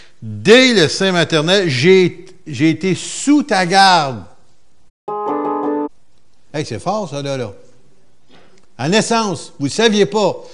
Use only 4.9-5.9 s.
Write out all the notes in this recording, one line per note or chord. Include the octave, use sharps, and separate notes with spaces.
G#3
B3 D4 A4
G#3
B3 D4 A4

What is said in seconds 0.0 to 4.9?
Dès le sein maternel, j'ai, été sous ta garde.